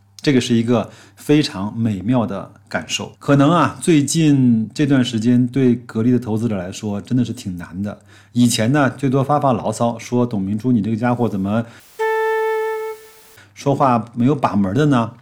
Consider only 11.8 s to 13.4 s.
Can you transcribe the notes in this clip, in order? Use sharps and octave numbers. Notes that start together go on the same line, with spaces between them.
A4